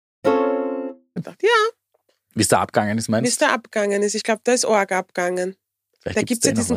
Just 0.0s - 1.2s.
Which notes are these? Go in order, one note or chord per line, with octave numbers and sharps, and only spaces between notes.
C4 C#4 F4 A4 C#5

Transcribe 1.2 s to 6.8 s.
gedacht. Ja, Wie es da abgegangen ist, wie meinst es da abgegangen ist. Ich glaube, da ist Org abgegangen. Vielleicht Da gibt es ja diesen.